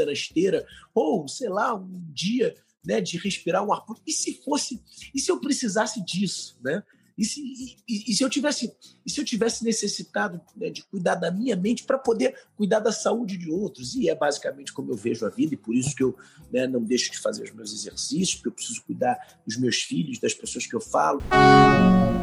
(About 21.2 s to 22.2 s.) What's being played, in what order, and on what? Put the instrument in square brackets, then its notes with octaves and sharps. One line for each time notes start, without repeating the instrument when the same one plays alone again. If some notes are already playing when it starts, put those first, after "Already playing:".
[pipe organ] C#3 G#3 C#4 G#4 [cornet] F#4
[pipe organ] A#2 F#3 A#3